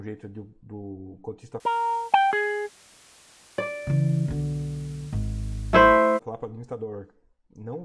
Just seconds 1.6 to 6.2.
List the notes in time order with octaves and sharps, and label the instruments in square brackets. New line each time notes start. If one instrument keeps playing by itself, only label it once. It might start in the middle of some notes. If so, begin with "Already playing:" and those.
[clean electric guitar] A#4
G5
G#4
[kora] D5
[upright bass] C#3 E3
B1 D3
G#1 G#2
[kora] A3 E4 C5